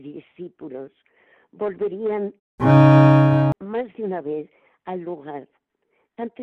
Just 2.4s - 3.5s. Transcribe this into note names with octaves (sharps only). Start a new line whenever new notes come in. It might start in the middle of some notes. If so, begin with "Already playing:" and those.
C#3 D#4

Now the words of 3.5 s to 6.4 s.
más de una vez al lugar. Tanto